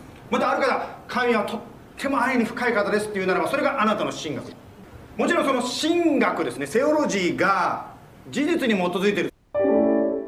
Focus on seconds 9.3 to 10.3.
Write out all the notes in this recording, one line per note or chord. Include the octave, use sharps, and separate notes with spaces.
A3 C#4 E4 G4 D5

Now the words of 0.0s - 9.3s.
またある方神はとっても愛に深い方ですっていうならばそれがあなたの神学。もちろんその神学ですね。セオロジーが事実に基づいている。